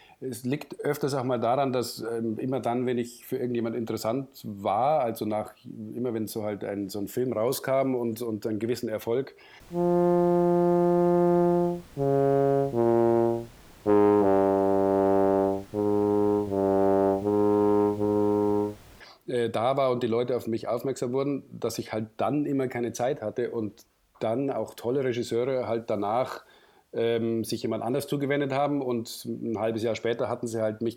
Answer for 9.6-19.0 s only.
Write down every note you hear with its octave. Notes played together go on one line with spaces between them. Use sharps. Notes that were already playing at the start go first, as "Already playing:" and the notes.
F3
C#3
A#2
G#2
G2
G#2
G2
G#2
G#2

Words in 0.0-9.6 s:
Es liegt öfters auch mal daran, dass ähm, immer dann, wenn ich für irgendjemand interessant war, also nach immer wenn so halt ein, so ein Film rauskam und, und einen gewissen Erfolg